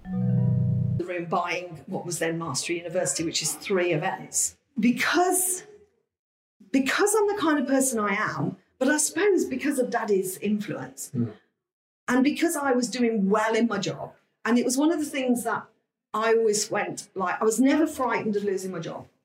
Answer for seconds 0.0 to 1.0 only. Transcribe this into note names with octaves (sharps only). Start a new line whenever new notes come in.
F#3
B2
E3
D#3
G2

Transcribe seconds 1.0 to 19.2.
the room buying what was then Mastery University, which is three events, because because I'm the kind of person I am, but I suppose because of Daddy's influence, mm. and because I was doing well in my job, and it was one of the things that I always went like I was never frightened of losing my job